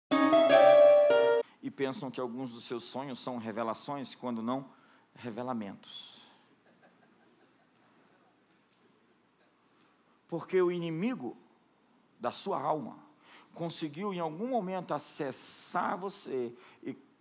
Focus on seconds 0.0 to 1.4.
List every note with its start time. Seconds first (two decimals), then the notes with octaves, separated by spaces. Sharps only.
0.11 C#4 D#4
0.32 E5
0.49 C#5 D5 E5 G5
1.10 A#4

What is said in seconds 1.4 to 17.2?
e pensam que alguns dos seus sonhos são revelações, quando não, revelamentos. Porque o inimigo da sua alma conseguiu em algum momento acessar você e